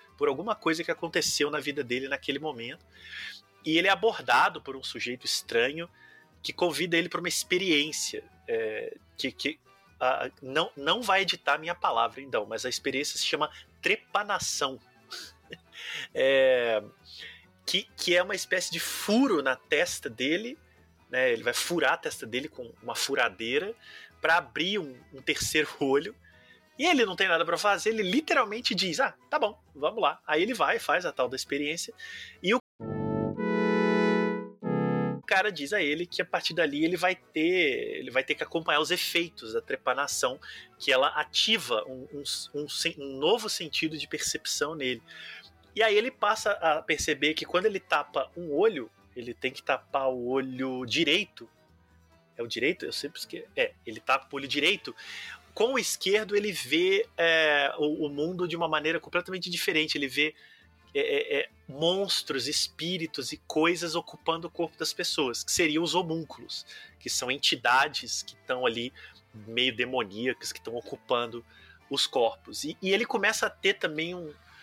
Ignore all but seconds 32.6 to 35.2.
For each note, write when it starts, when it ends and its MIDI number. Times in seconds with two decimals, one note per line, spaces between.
32.81 33.30 31
32.81 33.30 45
32.81 33.30 69
33.38 34.53 54
33.38 34.53 57
33.38 34.53 64
33.38 34.53 68
33.38 34.53 69
33.38 34.53 71
34.64 35.15 49
34.64 35.15 53
34.64 35.15 56
34.64 35.15 59
34.64 35.15 68
34.64 35.15 69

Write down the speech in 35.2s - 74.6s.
cara diz a ele que a partir dali ele vai ter, ele vai ter que acompanhar os efeitos da trepanação, que ela ativa um, um, um, um novo sentido de percepção nele. E aí ele passa a perceber que quando ele tapa um olho, ele tem que tapar o olho direito. É o direito? Eu sempre esqueço. É, ele tapa o olho direito. Com o esquerdo, ele vê é, o, o, mundo de uma maneira completamente diferente. Ele vê é, é, é, monstros, espíritos e coisas ocupando o corpo das pessoas, que seriam os homúnculos, que são entidades que estão ali meio demoníacas, que estão ocupando os corpos. E, e ele começa a ter também um,